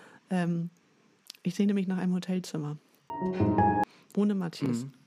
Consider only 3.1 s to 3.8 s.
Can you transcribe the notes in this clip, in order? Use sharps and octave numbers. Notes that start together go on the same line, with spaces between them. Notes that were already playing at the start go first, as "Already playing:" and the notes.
Already playing: A#5
F#3
G#2
G#2 G#5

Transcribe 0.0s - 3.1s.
ähm, ich sehne mich nach einem Hotelzimmer.